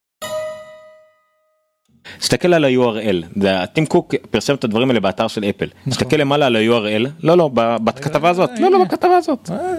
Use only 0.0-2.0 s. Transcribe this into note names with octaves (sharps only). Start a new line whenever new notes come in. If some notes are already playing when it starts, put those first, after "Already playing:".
D#5 B5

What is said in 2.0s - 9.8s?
תסתכל על ה-URL, טים קוק פרסם את הדברים האלה באתר של אפל, נכון. תסתכל למעלה על ה-URL, לא לא, ב- בכתבה הזאת, לא לא בכתבה הזאת,